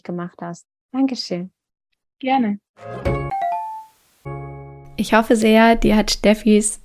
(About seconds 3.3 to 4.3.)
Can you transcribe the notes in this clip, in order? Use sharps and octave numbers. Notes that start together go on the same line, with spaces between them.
G5
F5
A5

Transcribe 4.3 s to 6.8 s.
Ich hoffe sehr, dir hat Steffis